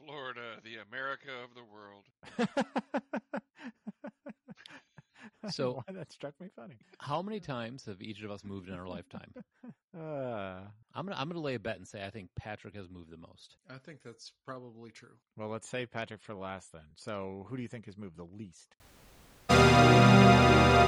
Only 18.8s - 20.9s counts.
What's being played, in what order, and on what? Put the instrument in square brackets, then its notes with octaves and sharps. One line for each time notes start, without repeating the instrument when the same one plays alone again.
[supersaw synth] D#2 B2 G3 F5 D#6